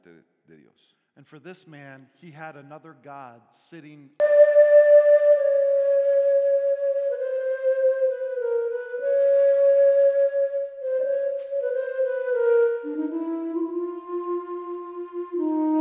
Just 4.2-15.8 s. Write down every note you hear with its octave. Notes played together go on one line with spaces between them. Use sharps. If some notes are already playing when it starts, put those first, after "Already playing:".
Already playing: D5
C#5
B4
C5
B4
A#4
B4
C#5
C5
D5
C#5
C#5
B4
C5
B4
A#4
D4
D#4
E4
F4
E4
F4
D#4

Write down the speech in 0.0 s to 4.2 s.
de, de Dios. And for this man, he had another God sitting